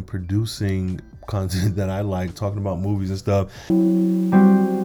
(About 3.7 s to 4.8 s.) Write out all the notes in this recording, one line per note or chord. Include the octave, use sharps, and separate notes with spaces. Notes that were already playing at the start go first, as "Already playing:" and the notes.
Already playing: F#3 C4 E4
G3 C4 F#4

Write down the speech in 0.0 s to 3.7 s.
producing content that I like, talking about movies and stuff.